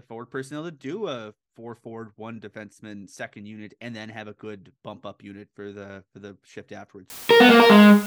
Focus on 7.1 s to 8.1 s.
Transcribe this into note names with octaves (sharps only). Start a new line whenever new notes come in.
A#4
B3
A#3
A#4
G#3